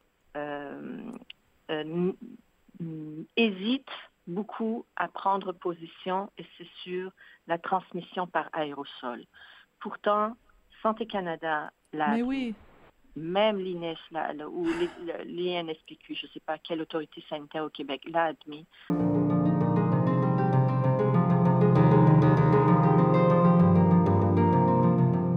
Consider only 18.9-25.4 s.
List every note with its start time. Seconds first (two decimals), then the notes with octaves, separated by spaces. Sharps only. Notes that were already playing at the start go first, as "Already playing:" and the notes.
Already playing: D2 F3 C4
18.99 A#2
19.14 G#3
19.30 F3
19.45 D#4
19.60 A#2
19.76 G#3
19.92 C3
20.07 C4
20.22 G3
20.38 G4
20.53 C3
20.68 C4
20.84 C3
20.99 G#3
21.14 F3
21.30 C3
21.45 C3
21.61 G#3
21.75 D#2
21.91 G#3
22.07 D#3
22.22 D#2
22.37 D#2
22.52 G#3
22.68 F3
22.83 G4
22.98 C4
23.14 C5
23.30 F3
23.44 G4
23.59 G2
23.75 A#3
23.91 F3
24.06 G2
24.21 G2
24.37 A#3
24.53 C3
24.68 C4
24.83 F3
24.98 C3
25.13 C3